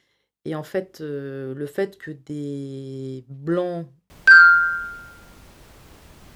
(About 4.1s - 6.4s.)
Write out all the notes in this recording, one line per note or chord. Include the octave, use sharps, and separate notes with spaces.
F6 G6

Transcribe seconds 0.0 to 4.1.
Et en fait, euh, le fait que des blancs